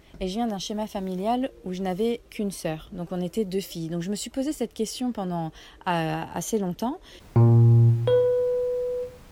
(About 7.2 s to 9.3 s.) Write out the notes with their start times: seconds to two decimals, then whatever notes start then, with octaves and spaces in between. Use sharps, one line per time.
7.36 A#2
8.07 B4